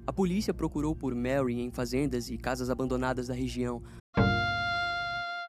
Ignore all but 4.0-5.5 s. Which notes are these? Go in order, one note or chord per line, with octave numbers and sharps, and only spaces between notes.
G1 C#2 A#2 F5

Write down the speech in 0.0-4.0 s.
A polícia procurou por Mary em fazendas e casas abandonadas da região,